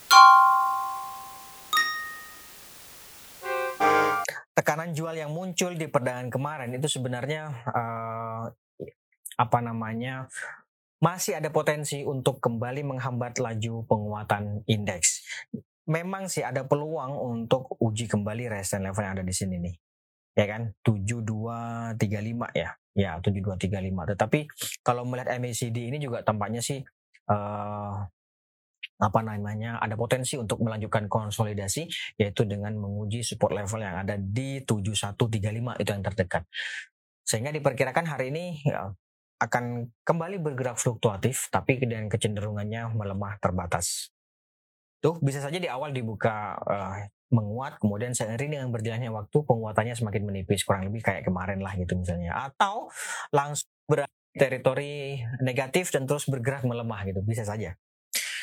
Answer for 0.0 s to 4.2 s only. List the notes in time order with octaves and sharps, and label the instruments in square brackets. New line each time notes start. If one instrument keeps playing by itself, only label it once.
[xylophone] G5 C6 C#6 F6
D#6 A#6
[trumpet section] F#4 G4 C5
[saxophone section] G#2 D3 D#3 [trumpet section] F5 D6 [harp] G5